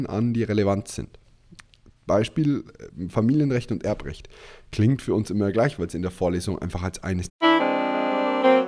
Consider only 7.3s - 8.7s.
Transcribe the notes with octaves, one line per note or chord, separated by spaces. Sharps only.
E3 D4 E4
G#3 C4 D4
F3
G#3
G3
A#3
F#3 A#3 C4